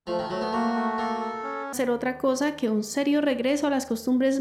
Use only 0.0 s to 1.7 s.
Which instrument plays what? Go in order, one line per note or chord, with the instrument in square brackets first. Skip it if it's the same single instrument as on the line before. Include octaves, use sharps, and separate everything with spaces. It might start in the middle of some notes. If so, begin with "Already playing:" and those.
[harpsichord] F3 [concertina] A3
[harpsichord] D#3
[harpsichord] F#3 [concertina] A3
[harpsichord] B3
[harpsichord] A#3 [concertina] F#4
[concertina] A3
[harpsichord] A#3 [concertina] A4
[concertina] A4
C#4